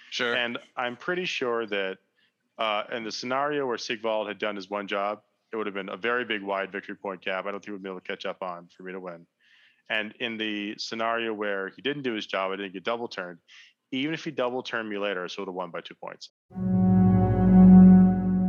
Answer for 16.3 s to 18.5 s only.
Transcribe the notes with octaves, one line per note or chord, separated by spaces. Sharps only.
A#1 G#2 F#3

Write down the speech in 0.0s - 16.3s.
Sure. And I'm pretty sure that uh, in the scenario where Sigvald had done his one job, it would have been a very big wide victory point gap. I don't think we'd be able to catch up on for me to win. And in the scenario where he didn't do his job, I didn't get double turned. Even if he double turned me later, I still would have won by two points.